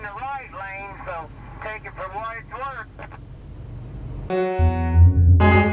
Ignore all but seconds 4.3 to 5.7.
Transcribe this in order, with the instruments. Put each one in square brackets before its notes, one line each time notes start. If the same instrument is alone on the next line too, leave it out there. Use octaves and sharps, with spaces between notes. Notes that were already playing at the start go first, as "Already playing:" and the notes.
Already playing: [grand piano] F#3 F#4
[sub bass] E2
F2
F#2
F2
F#2
[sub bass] F#2 [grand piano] G#3 G#4
[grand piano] G#3 G#4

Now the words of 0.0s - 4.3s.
the right lane, so take it for what it's worth.